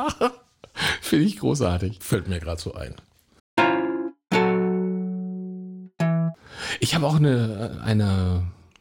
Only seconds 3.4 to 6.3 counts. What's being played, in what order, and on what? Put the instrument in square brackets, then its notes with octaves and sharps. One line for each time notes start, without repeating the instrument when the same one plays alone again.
[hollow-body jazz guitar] C#4 E4 F4 C5 A#5
F#3 F#4 A4
E3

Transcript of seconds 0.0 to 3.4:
Finde ich großartig. Fällt mir gerade so ein.